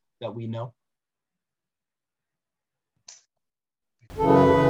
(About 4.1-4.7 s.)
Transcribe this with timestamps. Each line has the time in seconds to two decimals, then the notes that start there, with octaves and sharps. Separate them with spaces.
4.18 F#2 C#3 E3 A4
4.29 A4
4.34 B4
4.51 C#3 E3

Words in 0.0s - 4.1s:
that we know. I